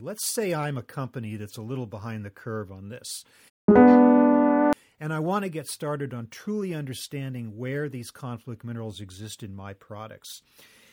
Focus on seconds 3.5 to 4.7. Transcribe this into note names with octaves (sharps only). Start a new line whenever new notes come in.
G#3
B3 D4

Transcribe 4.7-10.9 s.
and I want to get started on truly understanding where these conflict minerals exist in my products.